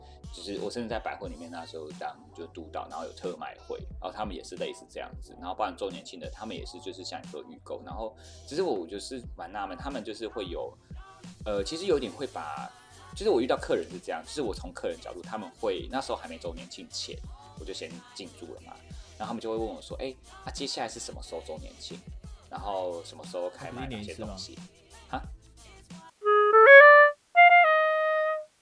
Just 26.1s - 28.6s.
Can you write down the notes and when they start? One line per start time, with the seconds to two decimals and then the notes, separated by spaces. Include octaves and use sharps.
26.24 G#4
26.53 A4
26.67 C#5
26.81 D5
27.37 F5
27.50 F5
27.64 D#5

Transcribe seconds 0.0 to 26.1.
就是我甚至在百货里面那时候当就督导，然后有特卖会，然后他们也是类似这样子，然后包含周年庆的，他们也是就是像你说预购，然后其实我就是蛮纳闷，他们就是会有，呃，其实有点会把，就是我遇到客人是这样，就是我从客人角度，他们会那时候还没周年庆前，我就先进驻了嘛，然后他们就会问我说，哎，那接下来是什么时候周年庆？然后什么时候开卖那些东西？啊？